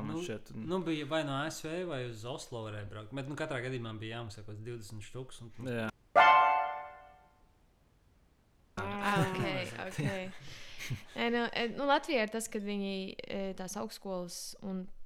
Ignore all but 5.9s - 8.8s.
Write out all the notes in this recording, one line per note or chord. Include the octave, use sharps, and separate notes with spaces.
D5 F5 F#5 A5 C6